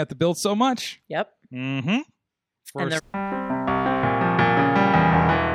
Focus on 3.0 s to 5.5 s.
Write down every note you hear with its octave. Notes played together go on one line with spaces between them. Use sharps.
G3
C4
C3
C2
C4
A#2
F3
A#2
C#3
G3
E2
E1
E3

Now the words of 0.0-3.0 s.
have to build so much. yep. Mm-hmm. And the